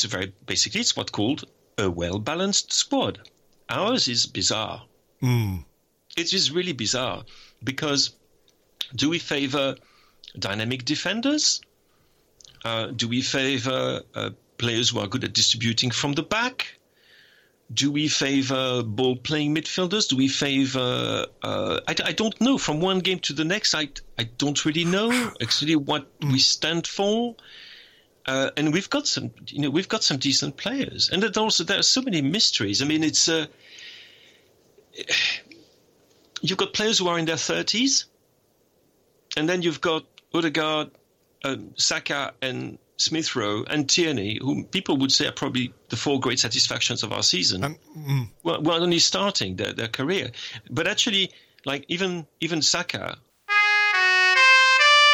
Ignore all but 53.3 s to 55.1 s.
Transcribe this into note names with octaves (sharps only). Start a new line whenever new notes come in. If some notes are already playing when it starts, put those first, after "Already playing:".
G#4
F#4
C5
D5